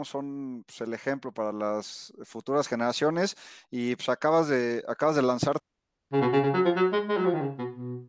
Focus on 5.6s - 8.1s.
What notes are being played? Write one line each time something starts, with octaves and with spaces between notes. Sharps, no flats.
C#3
B2
C#3
C#3
F#3
F3
F#3
G#3
G#3
F#3
F3
D#3
C#3
B2
B2